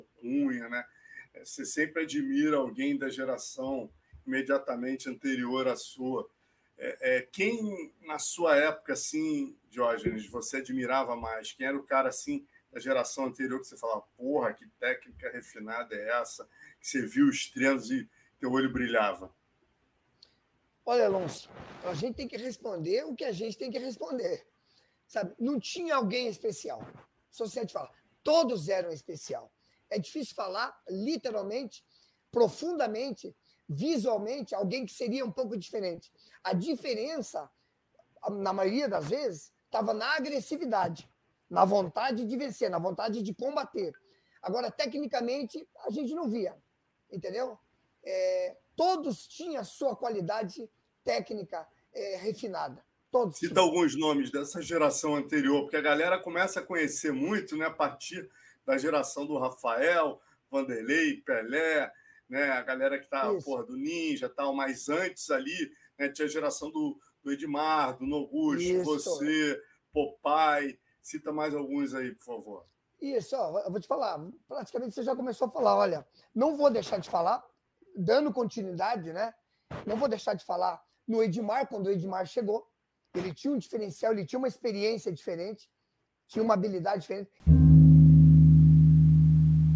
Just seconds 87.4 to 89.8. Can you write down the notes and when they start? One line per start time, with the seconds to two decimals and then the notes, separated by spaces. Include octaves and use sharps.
87.47 D#2 D#3 C4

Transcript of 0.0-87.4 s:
o Cunha, né? Você sempre admira alguém da geração imediatamente anterior à sua. É, é, quem, na sua época, assim, Diógenes, você admirava mais? Quem era o cara, assim, da geração anterior que você falava, porra, que técnica refinada é essa? Que você viu os treinos e teu olho brilhava? Olha, Alonso, a gente tem que responder o que a gente tem que responder. Sabe? Não tinha alguém especial. A sociedade fala, todos eram especial é difícil falar, literalmente, profundamente, visualmente, alguém que seria um pouco diferente. A diferença, na maioria das vezes, estava na agressividade, na vontade de vencer, na vontade de combater. Agora, tecnicamente, a gente não via, entendeu? É, todos tinham a sua qualidade técnica é, refinada. Todos Cita tinham. alguns nomes dessa geração anterior, porque a galera começa a conhecer muito né, a partir da geração do Rafael, Vanderlei, Pelé, né? A galera que está porra, do Ninja tal, mas antes ali né, tinha a geração do, do Edmar, do Noguchi, você, Popai. Cita mais alguns aí, por favor. Isso, ó, eu vou te falar. Praticamente você já começou a falar. Olha, não vou deixar de falar, dando continuidade, né? Não vou deixar de falar no Edmar, quando o Edmar chegou. Ele tinha um diferencial, ele tinha uma experiência diferente tinha uma habilidade diferente.